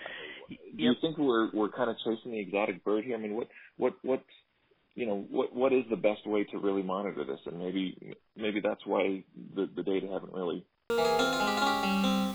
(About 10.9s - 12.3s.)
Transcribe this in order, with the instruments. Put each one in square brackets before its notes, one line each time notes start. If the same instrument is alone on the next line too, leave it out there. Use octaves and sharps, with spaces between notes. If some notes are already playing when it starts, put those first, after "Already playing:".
Already playing: [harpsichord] A#3
E3
G#4
C4 F4
F4
G#3
G4
F4
C#4 G4
G3
C4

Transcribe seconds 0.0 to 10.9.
Do you think we're we're kind of chasing the exotic bird here? I mean, what what what you know what what is the best way to really monitor this? And maybe maybe that's why the the data haven't really